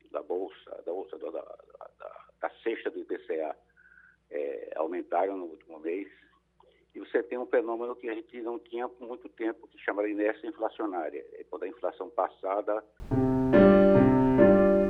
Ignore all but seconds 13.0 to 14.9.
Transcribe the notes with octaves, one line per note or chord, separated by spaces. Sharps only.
C3
G3 D4 F4
C3
G3 D4 F4